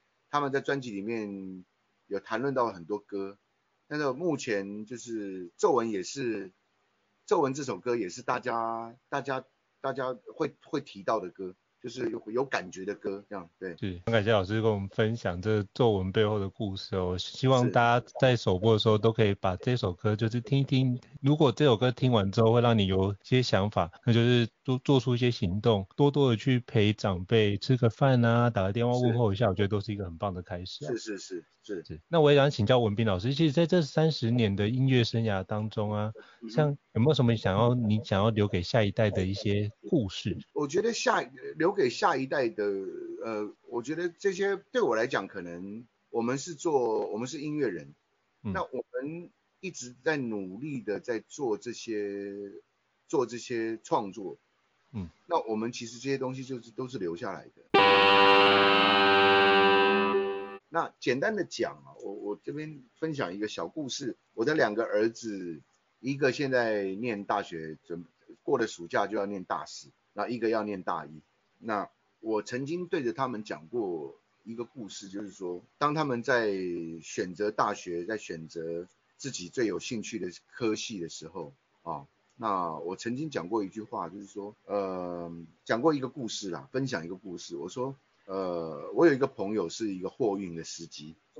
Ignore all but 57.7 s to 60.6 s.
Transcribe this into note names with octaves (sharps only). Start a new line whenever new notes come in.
G4 B4